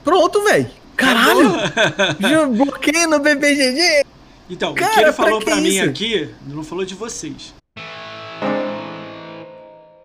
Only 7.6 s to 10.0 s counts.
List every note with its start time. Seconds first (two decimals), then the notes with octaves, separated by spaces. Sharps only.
7.77 E3 A3
8.42 G#3 C4 D4 C5 D#5 A#5